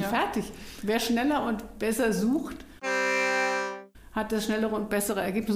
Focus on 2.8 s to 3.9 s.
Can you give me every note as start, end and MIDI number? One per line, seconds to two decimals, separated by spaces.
2.84 3.83 55
2.84 3.83 60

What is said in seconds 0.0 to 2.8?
Ja. Fertig. Wer schneller und besser sucht,